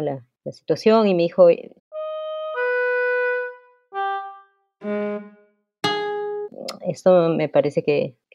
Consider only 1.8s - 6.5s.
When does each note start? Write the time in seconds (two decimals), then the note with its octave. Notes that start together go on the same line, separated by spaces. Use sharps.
1.94 D#5
2.56 B4
3.95 G4
4.84 G#3
5.84 G#4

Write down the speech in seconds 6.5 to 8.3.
esto me parece que,